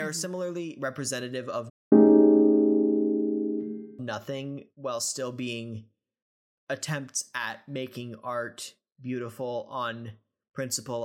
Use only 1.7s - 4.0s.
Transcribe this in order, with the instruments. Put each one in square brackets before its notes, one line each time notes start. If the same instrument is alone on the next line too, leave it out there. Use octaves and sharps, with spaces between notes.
[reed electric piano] A3 C#4 D#4 G4 G#4